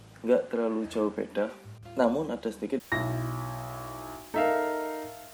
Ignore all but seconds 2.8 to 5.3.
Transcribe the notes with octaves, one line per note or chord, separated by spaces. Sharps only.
B1 E4 A#6
D#4 A4 A#4 E5 F5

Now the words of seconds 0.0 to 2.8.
nggak terlalu jauh beda. Namun ada sedikit